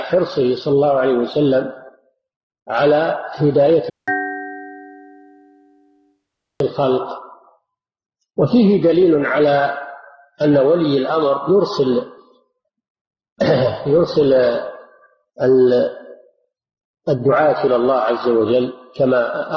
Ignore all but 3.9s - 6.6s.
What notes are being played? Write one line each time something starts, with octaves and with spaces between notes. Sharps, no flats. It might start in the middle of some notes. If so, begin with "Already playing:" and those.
D4 G4 F#5 G6 A#6